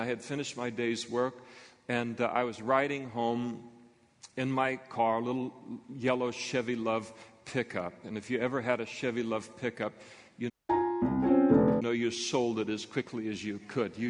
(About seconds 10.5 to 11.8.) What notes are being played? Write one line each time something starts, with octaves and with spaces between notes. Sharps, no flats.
F4 G#5 A#5
C2
C4 C#4 F4 C5
F1 D3 B4